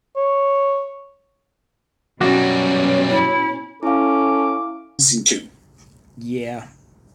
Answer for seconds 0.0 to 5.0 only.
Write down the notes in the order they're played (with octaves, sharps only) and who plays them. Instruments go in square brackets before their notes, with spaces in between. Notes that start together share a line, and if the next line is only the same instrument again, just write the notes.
[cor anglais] C#5
[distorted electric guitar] F#2 G3 [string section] B2 C#4 [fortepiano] F#4
[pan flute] E4
[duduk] C#4 [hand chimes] E4 F5 [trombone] A4 [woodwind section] D6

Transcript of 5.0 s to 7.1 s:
Seen two. Yeah.